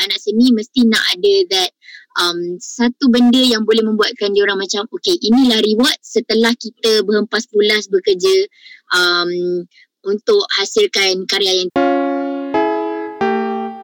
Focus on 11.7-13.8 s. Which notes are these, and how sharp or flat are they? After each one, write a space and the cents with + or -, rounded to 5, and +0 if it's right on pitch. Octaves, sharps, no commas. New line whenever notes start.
C#4 +0 F4 +15
E4 +0 G#4 +30
A3 +40 G4 +0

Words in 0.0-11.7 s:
anak seni mesti nak ada that um, satu benda yang boleh membuatkan dia orang macam okay, inilah reward setelah kita berhempas pulas bekerja um, untuk hasilkan karya yang